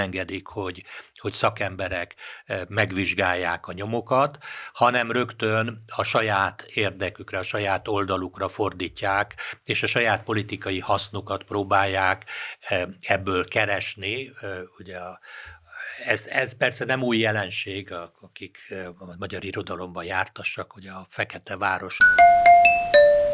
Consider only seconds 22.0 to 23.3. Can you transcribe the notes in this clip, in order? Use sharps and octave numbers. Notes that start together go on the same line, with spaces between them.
F#6
F5
F5
E7
D5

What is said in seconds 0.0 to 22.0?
engedik, hogy, hogy szakemberek eh, megvizsgálják a nyomokat, hanem rögtön a saját érdekükre, a saját oldalukra fordítják, és a saját politikai hasznukat próbálják eh, ebből keresni. Ugye a, ez, ez persze nem új jelenség, akik a magyar irodalomban jártassak, hogy a Fekete Város